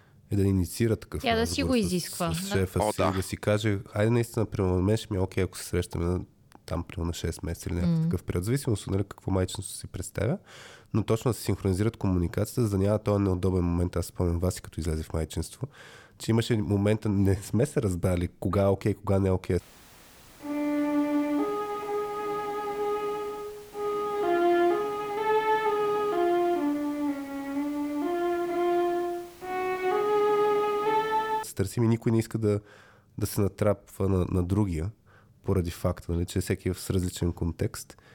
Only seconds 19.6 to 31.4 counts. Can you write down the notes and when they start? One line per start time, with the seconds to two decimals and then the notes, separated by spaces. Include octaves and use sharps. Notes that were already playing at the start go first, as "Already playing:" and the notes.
20.43 D4
21.38 G#4
21.86 G#4
22.81 G#4
23.75 G#4
24.23 F4
24.71 G#4
25.17 A4
25.65 G#4
26.12 F4
26.59 D4
27.08 C#4
27.54 D4
28.02 F4
28.49 F4
29.44 F#4
29.91 G#4
30.86 A4